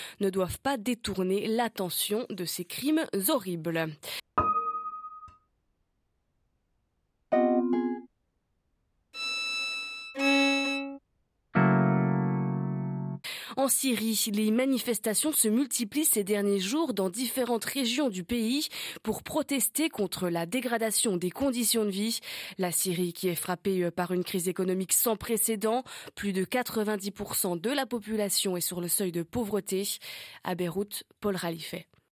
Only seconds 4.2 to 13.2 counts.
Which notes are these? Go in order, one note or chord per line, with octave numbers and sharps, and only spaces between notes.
D#6
B3 C4 F4 G4 D#5 F#5
G#4
E6
C#4 E6
C#3 F#3 A3 A#3 E4